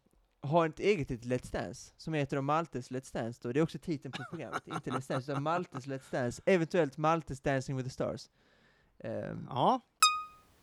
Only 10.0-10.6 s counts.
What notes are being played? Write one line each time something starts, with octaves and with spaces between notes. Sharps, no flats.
D#6